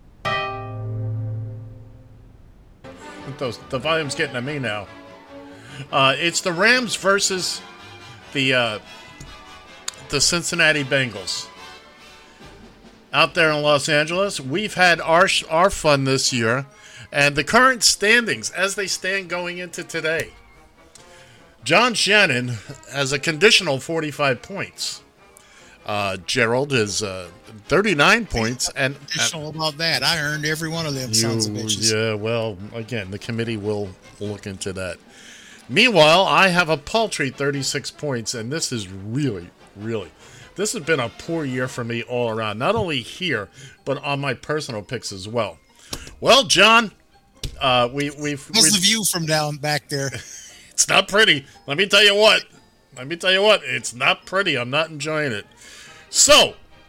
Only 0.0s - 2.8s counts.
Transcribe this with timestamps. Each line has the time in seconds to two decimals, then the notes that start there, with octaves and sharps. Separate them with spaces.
0.25 A2 C3 G4 D#5 E5